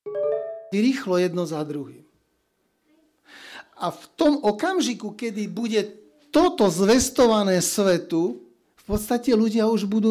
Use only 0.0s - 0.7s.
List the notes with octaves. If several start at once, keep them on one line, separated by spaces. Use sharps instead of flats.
G#4
D5
A4
E5